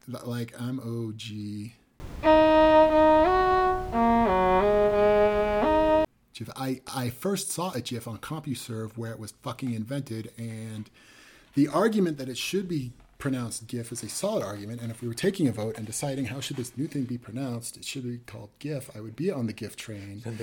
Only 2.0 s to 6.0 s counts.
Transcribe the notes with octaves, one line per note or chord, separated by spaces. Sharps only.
D#4
D#4
F#4
A#3
F#3
G#3
G#3
D#4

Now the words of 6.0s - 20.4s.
GIF. I I first saw a GIF on CompuServe where it was fucking invented, and the argument that it should be pronounced GIF is a solid argument. And if we were taking a vote and deciding how should this new thing be pronounced, it should be called GIF. I would be on the GIF train. The